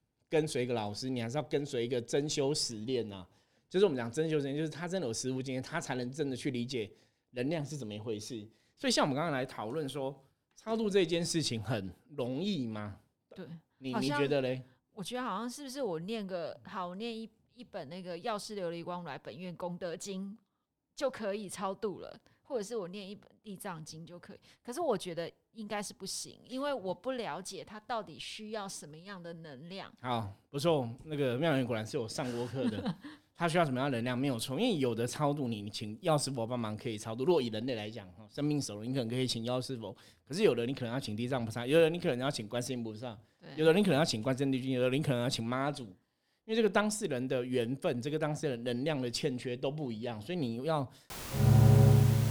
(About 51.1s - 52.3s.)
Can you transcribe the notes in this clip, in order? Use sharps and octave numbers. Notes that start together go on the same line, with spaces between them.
C#2 A2